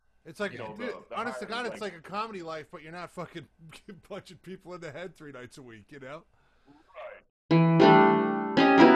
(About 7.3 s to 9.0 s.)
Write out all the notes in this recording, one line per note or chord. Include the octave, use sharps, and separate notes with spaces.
E3
G3 A3 D4
C#4 G4 D#5
B3 E4 F#4 A#4